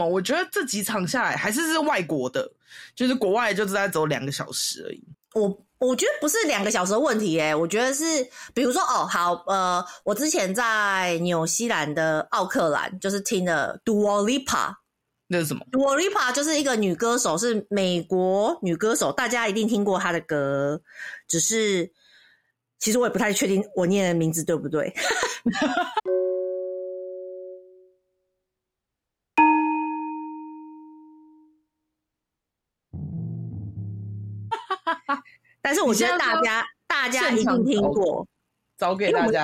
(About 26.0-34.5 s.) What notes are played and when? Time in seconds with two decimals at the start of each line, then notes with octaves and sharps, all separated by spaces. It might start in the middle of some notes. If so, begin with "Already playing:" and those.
26.05 F#4 C#5
29.37 D#4 A#5 D#7
32.93 F2 D3 D#3 G3
33.12 A#2 E3
33.51 F2 G#2 B3
33.76 G#2 F3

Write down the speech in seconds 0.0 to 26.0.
我觉得这几场下来还是是外国的，就是国外就是在走两个小时而已。我我觉得不是两个小时的问题，诶，我觉得是，比如说哦，好，呃，我之前在纽西兰的奥克兰就是听了 Dua Lipa，那是什么？Dua Lipa 就是一个女歌手，是美国女歌手，大家一定听过她的歌，只是其实我也不太确定我念的名字对不对，